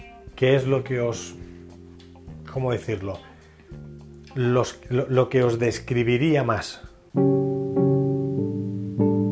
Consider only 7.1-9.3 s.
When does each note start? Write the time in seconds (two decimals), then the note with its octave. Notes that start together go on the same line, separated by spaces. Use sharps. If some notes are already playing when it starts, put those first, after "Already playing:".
7.14 C#3 F#3 C#4 G4
7.76 C#3 F#3 C#4 G4
8.37 A2 G3 D4 A4
8.98 A2 G3 D4 A4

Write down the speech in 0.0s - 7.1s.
¿Qué es lo que os... ¿Cómo decirlo? lo que os describiría más